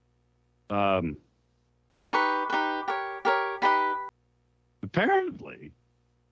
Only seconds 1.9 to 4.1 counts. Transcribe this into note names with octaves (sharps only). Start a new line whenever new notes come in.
D#4 G4 B4 C#6
D#4 G4 B4
G4 A#4 C#5
G4 A#4 C#5
D#4 G4 B4 D#5 B5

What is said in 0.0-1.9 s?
um,